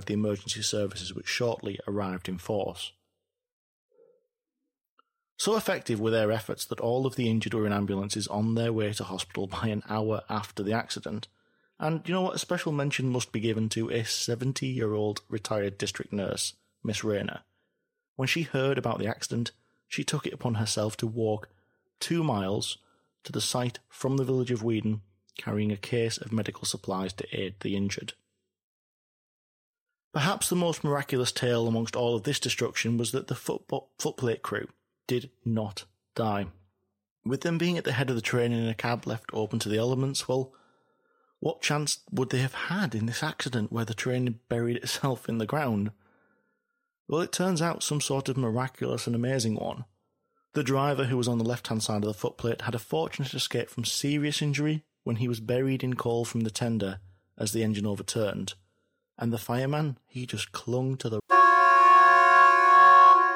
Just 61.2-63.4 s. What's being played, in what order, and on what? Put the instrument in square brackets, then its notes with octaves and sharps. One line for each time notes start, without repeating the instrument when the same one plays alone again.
[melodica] F4 F#4 C#5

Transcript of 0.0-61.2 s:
the emergency services which shortly arrived in force. So effective were their efforts that all of the injured were in ambulances on their way to hospital by an hour after the accident. And you know what? A special mention must be given to a 70 year old retired district nurse, Miss Rayner. When she heard about the accident, she took it upon herself to walk two miles to the site from the village of Weedon carrying a case of medical supplies to aid the injured. Perhaps the most miraculous tale amongst all of this destruction was that the football, footplate crew did not die. With them being at the head of the train in a cab left open to the elements, well, what chance would they have had in this accident where the train buried itself in the ground? Well, it turns out some sort of miraculous and amazing one. The driver who was on the left hand side of the footplate had a fortunate escape from serious injury when he was buried in coal from the tender as the engine overturned, and the fireman, he just clung to the